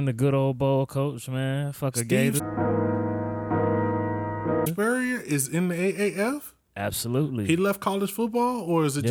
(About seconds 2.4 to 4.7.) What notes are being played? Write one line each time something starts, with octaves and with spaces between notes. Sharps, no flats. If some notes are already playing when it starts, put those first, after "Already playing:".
Already playing: G#2 E3 A#3 D#4
G#2 E3 A#3 D#4
G#2 E3 A#3 D#4
E3 A#3 D#4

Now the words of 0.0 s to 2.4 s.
The good old ball coach, man. Fuck a Steve gator.